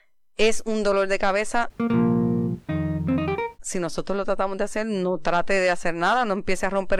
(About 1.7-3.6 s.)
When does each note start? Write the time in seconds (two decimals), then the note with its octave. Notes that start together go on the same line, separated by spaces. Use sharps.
1.80 A#3
1.90 C2 A#2 F3 A#3
2.69 F2 D#3 D#4
3.08 C4
3.18 D#4
3.28 G4
3.38 A#4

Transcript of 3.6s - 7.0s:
Si nosotros lo tratamos de hacer, no trate de hacer nada, no empiece a romper